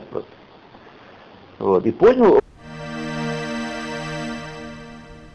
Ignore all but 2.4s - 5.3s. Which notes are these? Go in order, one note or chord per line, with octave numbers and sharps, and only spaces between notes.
D#3 A#3 D5 G6 B6 E7